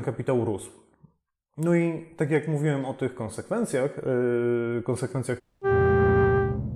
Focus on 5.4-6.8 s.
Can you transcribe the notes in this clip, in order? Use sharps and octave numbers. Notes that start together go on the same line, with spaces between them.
F1 C#2 A#2 G4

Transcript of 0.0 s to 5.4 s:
kapitał rósł. No i tak jak mówiłem o tych konsekwencjach, konsekwencjach